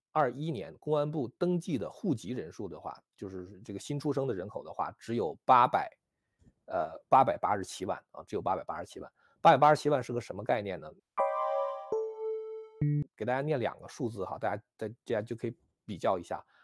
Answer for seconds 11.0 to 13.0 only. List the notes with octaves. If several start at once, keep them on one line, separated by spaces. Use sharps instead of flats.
C#5 D#5 G5 B5 C6 D6
A4
D3